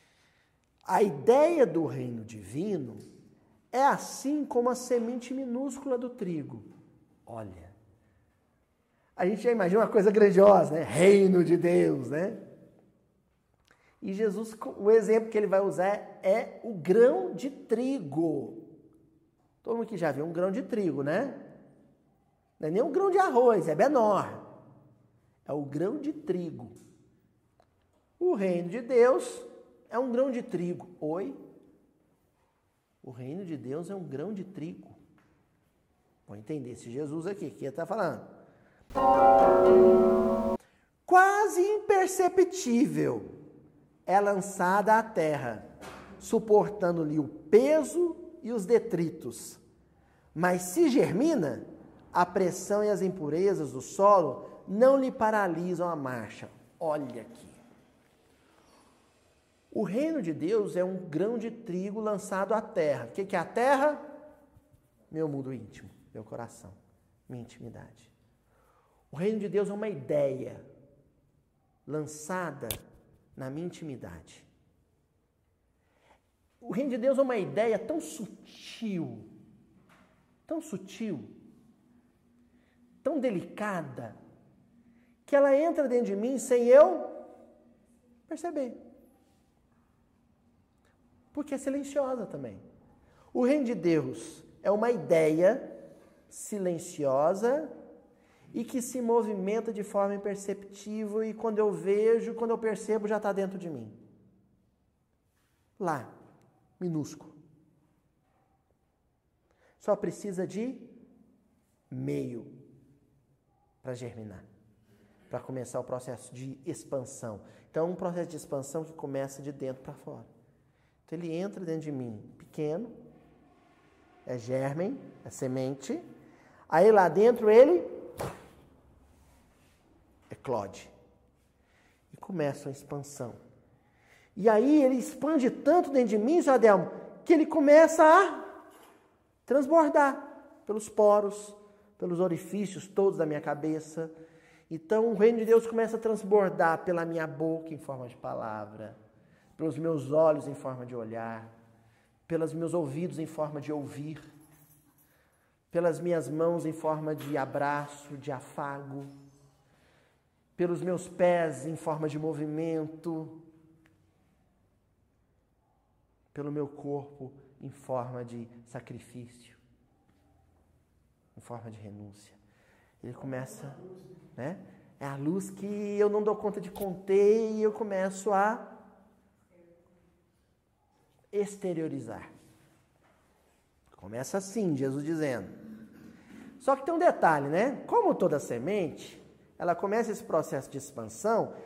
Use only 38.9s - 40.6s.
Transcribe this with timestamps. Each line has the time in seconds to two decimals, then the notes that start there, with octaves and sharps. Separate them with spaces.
38.95 C#3 C4 A#5
39.14 G4 A#4 E5
39.38 F#2 B2 F#3
39.64 A2 A#3 C6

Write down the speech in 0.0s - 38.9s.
A ideia do reino divino é assim como a semente minúscula do trigo. Olha. A gente já imagina uma coisa grandiosa, né? Reino de Deus, né? E Jesus, o exemplo que ele vai usar é o grão de trigo. Todo mundo que já viu um grão de trigo, né? Não é nem um grão de arroz, é menor. É o grão de trigo. O reino de Deus é um grão de trigo. Oi? O reino de Deus é um grão de trigo. Vou entender esse Jesus aqui, que está falando.